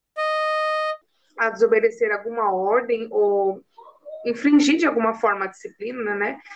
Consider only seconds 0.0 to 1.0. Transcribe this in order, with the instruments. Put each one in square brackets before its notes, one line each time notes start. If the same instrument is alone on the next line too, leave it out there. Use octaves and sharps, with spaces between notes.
[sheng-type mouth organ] D#5